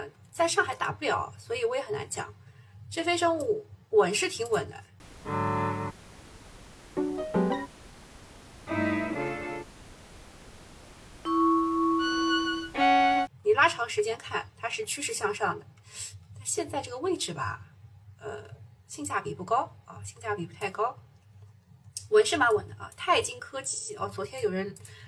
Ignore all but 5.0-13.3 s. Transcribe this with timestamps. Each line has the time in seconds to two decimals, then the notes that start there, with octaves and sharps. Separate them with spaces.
5.24 G#2 D3 F#3
6.97 F#3 D4 F#4
7.18 D#5
7.34 F#3 G#3 B3 G4 A4
7.50 C#4 G5 B5 A#6
8.72 G2 A3 D#4 E4 E5
9.16 C#3 D4 F4 A4
11.25 E4 C#6
12.01 F#6
12.75 C#4 F#5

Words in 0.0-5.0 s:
在上海打不了，所以我也很难讲。智飞生物稳是挺稳的，